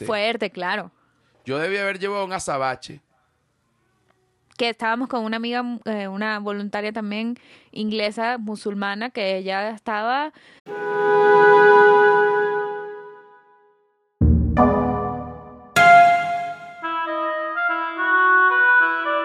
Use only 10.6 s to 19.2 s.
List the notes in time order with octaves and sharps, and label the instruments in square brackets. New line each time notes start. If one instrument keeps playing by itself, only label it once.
[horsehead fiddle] G#4 B4
[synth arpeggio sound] A#1 D#2
G#3 B3 D5
[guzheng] F5 [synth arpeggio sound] G#5 C6
[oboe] E4
D#5
F5
E4
F#4
B4
E4
D5